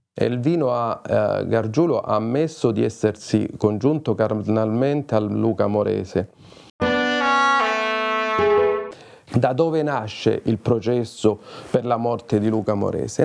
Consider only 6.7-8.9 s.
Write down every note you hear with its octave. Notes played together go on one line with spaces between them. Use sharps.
B3 D4
C#4
A3
G#4
B4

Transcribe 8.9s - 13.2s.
Da dove nasce il processo per la morte di Luca Morese?